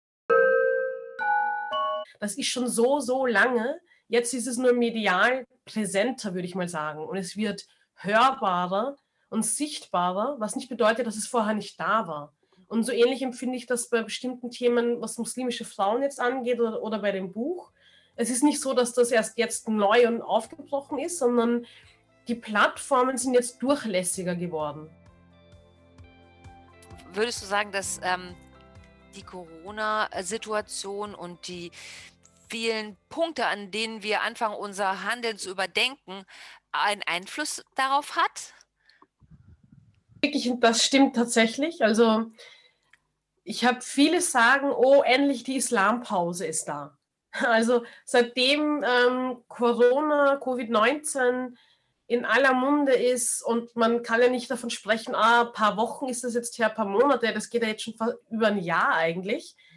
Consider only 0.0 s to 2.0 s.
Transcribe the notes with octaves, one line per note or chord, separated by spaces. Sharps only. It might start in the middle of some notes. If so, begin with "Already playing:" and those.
A#4 C5 G6
G#5 A5 F#6
D#5 C#6 F#7